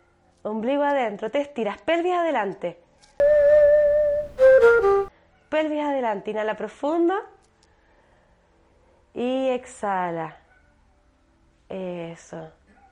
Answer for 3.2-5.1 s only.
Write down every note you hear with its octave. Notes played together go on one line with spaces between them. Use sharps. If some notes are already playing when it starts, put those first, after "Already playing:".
Already playing: D5
C5
A#4
G4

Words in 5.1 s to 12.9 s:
Pelvis adelante. Inhala profundo. Y exhala. Eso.